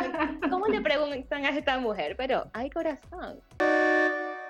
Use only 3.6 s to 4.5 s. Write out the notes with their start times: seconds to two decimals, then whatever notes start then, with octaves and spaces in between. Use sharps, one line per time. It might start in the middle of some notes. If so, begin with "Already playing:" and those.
Already playing: D#4 F#4 D5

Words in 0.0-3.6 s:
cómo, le preguntan a esta mujer, pero hay corazón.